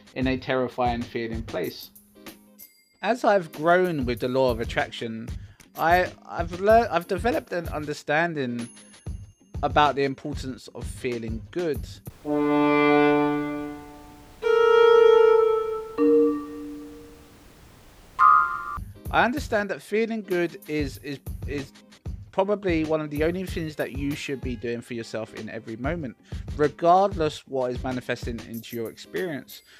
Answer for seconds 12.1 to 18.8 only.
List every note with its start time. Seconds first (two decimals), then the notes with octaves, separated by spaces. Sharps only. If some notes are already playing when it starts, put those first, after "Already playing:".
12.25 D3 D4
14.42 A4 A#4
15.98 D4 A#4
18.19 C6 D6 D#6 F6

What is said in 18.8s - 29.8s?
I understand that feeling good is is is probably one of the only things that you should be doing for yourself in every moment, regardless what is manifesting into your experience.